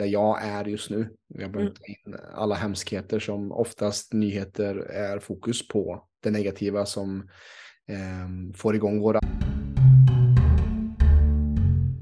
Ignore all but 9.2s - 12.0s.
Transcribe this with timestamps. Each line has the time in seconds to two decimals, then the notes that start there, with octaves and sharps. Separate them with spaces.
9.22 D4
9.41 C#2
9.77 C3
10.07 B2
10.37 D1
10.58 A3
11.00 D2
11.56 F1